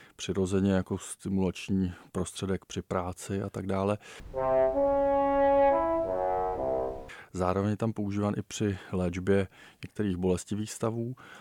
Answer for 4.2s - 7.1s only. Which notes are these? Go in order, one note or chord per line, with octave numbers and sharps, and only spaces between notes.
C3
C#4
E4
F#2
C2